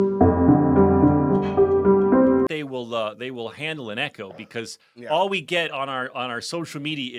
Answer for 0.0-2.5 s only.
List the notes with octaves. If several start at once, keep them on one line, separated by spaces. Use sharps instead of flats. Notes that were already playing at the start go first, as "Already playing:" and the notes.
Already playing: G3
F2
D3
G3
D3
G3
G4
G3
C4